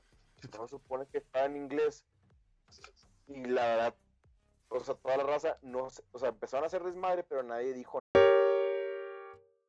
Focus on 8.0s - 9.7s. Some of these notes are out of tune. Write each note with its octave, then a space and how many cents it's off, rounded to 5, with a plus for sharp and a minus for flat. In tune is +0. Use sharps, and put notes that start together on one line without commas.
G4 +0 A#4 -10 C#5 +5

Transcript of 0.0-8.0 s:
No se supone que está en inglés. Y la verdad, o sea, toda la raza, no o sea, empezaron a hacer desmadre, pero nadie dijo